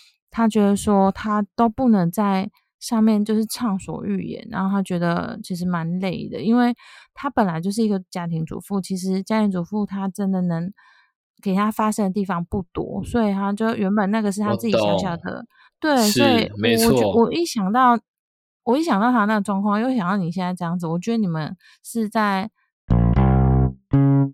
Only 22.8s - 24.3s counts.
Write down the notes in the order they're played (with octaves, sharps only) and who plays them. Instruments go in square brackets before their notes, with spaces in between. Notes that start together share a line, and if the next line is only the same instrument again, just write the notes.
[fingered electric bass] A#1
C2
C#3